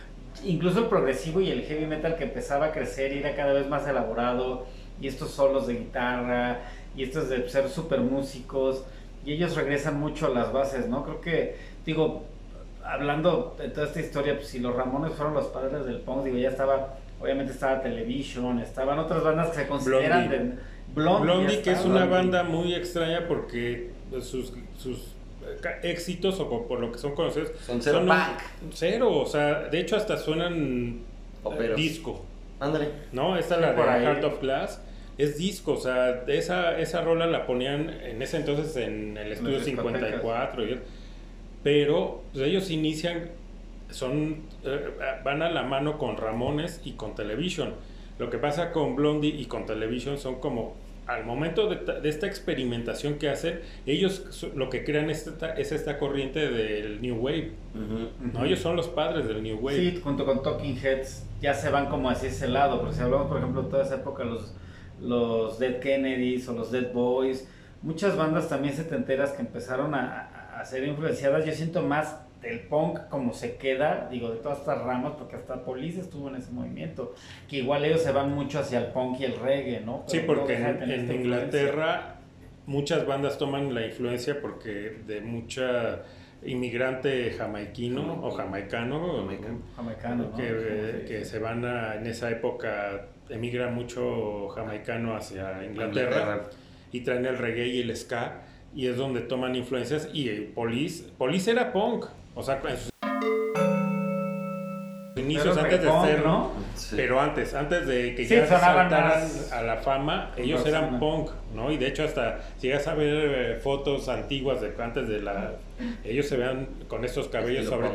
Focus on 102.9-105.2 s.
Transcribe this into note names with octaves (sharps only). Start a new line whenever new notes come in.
A3 C4
A4
E3 G3 C#5 E6 C#7 E7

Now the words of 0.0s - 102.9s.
incluso el progresivo y el heavy metal que empezaba a crecer y era cada vez más elaborado, y estos solos de guitarra, y estos de ser super músicos, y ellos regresan mucho a las bases, ¿no? Creo que, digo, hablando de toda esta historia, pues si los Ramones fueron los padres del punk, digo, ya estaba, obviamente estaba Television, estaban otras bandas que se consideran de... Blondie, Blondie, que es una banda muy extraña porque pues, sus, sus éxitos o por lo que son conocidos Son cero un- cero, o sea, de hecho hasta suenan eh, disco, Ándale. ¿no? Esta Sí, la de ahí. Heart of Glass es disco, o sea, esa esa rola la ponían en ese entonces en el estudio las discotecas. 54 y- pero pues, ellos inician son eh, van a la mano con Ramones y con Television. Lo que pasa con Blondie y con Television son como al momento de, ta- de esta experimentación que hacen, ellos lo que crean es esta, es esta corriente del New Wave. ¿no? Ellos son los padres del New Wave. Sí, junto con Talking Heads ya se van como hacia ese lado, porque si hablamos, por ejemplo, toda esa época, los, los Dead Kennedys o los Dead Boys, muchas bandas también setenteras que empezaron a, a- a ser influenciadas, yo siento más del punk como se queda, digo, de todas estas ramas, porque hasta Police estuvo en ese movimiento, que igual ellos se van mucho hacia el punk y el reggae, ¿no? Sí, Pero porque en, influencia. Inglaterra muchas bandas toman la influencia porque de mucha inmigrante jamaiquino o jamaicano, Jamaicano. Jamaicano, ¿no? que, sí, que se van a, en esa época emigra mucho jamaicano hacia Inglaterra, Inglaterra. y traen el reggae y el ska y es donde toman influencias y el Police, Police era punk, o sea, en sus